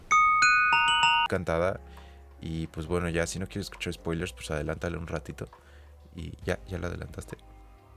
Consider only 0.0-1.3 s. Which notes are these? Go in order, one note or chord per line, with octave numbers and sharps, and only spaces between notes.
D#6 C#7
F#6 D#7
A#5 F7
F#7
A#5 F7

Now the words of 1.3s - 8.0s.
cantada. Y pues bueno, ya si no quieres escuchar spoilers, pues adelántale un ratito. Y ya, ya la adelantaste.